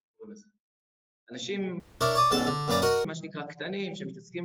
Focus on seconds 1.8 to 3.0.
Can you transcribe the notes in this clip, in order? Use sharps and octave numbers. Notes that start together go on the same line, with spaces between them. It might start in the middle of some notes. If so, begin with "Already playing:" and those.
D4 E4 A#4 C#5
C#5 D5 D#6
A1 E2 G#2 A4 A5
D3
F#2 A#2 B4 D5 A#5
F#4 A#4 D#5 F#5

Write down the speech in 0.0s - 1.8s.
קוראים לזה. אנשים,